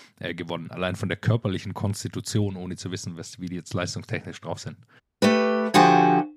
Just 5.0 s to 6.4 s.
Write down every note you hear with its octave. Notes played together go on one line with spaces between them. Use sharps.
A3 G4 B4
D3 F3 F#4 G4 G#5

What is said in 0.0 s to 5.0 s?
äh, gewonnen. Allein von der körperlichen Konstitution, ohne zu wissen, was, wie die jetzt leistungstechnisch drauf sind,